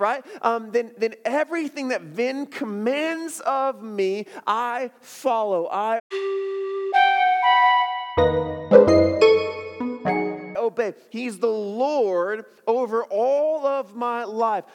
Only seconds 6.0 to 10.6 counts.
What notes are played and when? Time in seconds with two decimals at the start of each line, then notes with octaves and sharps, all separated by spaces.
6.11 G4
6.93 F#5 G5
7.43 B5
8.17 F2 D#3 A#3 D#4 B4 A#6
8.71 G#3 C4 D4 B4 C5
8.87 F#2 E4 D#5 C7
9.21 A4 C#6 D#7
9.80 B3
10.05 D#3 F#3 G#4 C#7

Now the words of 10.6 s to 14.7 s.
obey. He's the Lord over all of my life